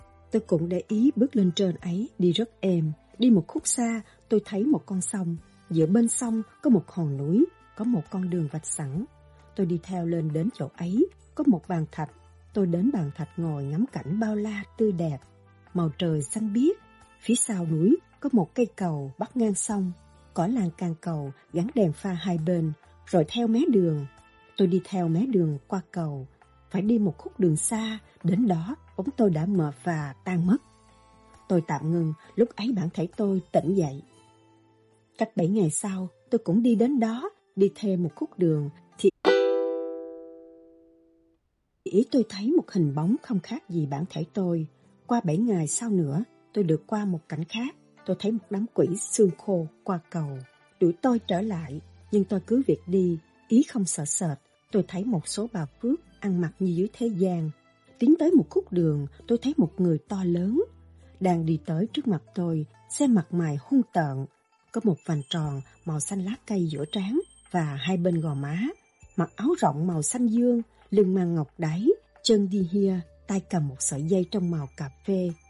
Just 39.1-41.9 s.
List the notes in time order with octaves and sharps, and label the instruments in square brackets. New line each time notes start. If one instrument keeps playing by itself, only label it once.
[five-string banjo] E4 G4 B4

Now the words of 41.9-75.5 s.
ý tôi thấy một hình bóng không khác gì bản thể tôi. Qua bảy ngày sau nữa, tôi được qua một cảnh khác, tôi thấy một đám quỷ xương khô qua cầu. Đuổi tôi trở lại, nhưng tôi cứ việc đi, ý không sợ sệt. Tôi thấy một số bà Phước ăn mặc như dưới thế gian. Tiến tới một khúc đường, tôi thấy một người to lớn. Đang đi tới trước mặt tôi, xe mặt mày hung tợn. Có một vành tròn màu xanh lá cây giữa trán và hai bên gò má. Mặc áo rộng màu xanh dương, lưng mang ngọc đáy, chân đi hia, tay cầm một sợi dây trong màu cà phê,